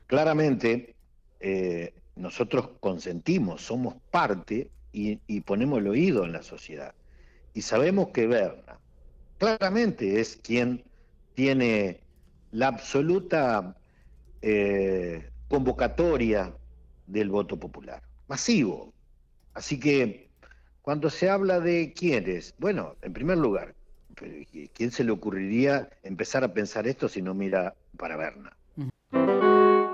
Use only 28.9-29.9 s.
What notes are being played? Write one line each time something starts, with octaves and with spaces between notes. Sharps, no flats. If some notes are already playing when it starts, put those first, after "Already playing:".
G2 E3 C4
G3 B3
G#3 F#4